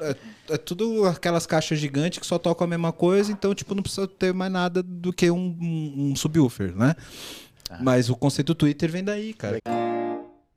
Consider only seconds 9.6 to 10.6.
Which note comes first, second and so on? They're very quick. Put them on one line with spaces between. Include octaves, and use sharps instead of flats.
A#2 D4 G#3